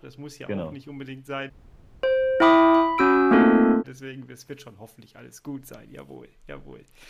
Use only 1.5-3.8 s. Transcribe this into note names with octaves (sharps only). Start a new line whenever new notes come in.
C5
E4 E5 G5 B5 D6 D#6
B5
C#4 F#4 E6 D7
A3 A#3 C4 D#4 F4 A4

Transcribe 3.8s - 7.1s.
Deswegen, es wird schon hoffentlich alles gut sein. Jawohl, jawohl.